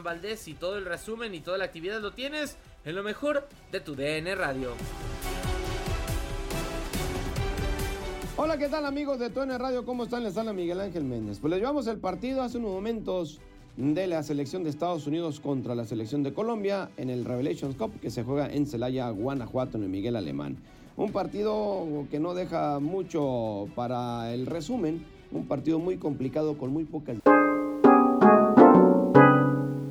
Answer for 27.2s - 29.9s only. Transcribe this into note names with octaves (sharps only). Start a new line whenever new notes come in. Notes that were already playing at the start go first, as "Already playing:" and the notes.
D4 G#4 C5
B3 C#4 G4 G#4
G#3 A3 F#4 G#4
B3 C4 D4 F4 A4 A#4
F#3
C#3 C4 D4 G#4 B4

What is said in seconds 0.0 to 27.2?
Valdés y todo el resumen y toda la actividad lo tienes en lo mejor de tu DN Radio. Hola, ¿qué tal amigos de TUN Radio? ¿Cómo están? Les habla Miguel Ángel Méndez. Pues les llevamos el partido hace unos momentos de la selección de Estados Unidos contra la selección de Colombia en el Revelations Cup que se juega en Celaya, Guanajuato, en el Miguel Alemán. Un partido que no deja mucho para el resumen, un partido muy complicado con muy pocas